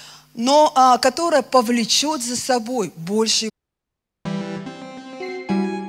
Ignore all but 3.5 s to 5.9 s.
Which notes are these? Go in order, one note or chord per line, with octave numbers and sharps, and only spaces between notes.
E3 G3
C4
F#4 C7
G3 E4 F#4 G#5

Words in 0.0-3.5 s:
но а, которая повлечет за собой большие